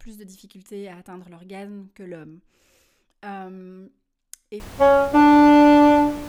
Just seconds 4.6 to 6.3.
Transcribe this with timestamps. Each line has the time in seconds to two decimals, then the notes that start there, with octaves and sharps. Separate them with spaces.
4.80 C#4
5.14 D4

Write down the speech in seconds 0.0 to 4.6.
plus de difficultés à atteindre l'orgasme que l'homme. Euh, et